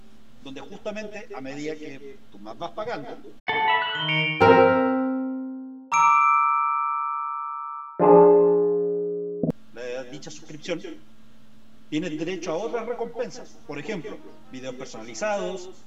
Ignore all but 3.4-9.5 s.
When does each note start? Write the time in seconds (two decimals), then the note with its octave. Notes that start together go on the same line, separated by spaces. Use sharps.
3.48 A4 F#5
3.68 E5 B5
3.82 F#6
3.95 D#3 G7
4.08 C#7 D7 F7
4.40 C4 A#4 E5
5.92 A#5 D6 E6 D7
8.00 F3 D4 G#4 A5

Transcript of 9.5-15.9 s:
la dicha suscripción, tienes derecho a otras recompensas. Por ejemplo, videos personalizados,